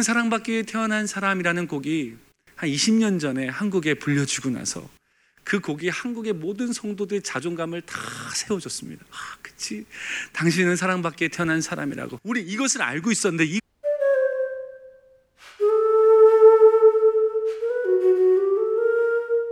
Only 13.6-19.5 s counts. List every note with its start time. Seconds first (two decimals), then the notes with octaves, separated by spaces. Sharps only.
13.84 D5
13.99 C#5
14.15 C5
14.29 C5
15.60 G#4
15.69 A4
17.61 A#4
17.70 B4
17.85 F#4
18.00 F#4
18.15 F#4
18.37 G4
18.57 A4
18.78 A#4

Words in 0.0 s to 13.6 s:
사랑받기에 태어난 사람이라는 곡이 한 20년 전에 한국에 불려주고 나서 그 곡이 한국의 모든 성도들의 자존감을 다 세워줬습니다. 아, 그치. 당신은 사랑받기에 태어난 사람이라고. 우리 이것을 알고 있었는데 이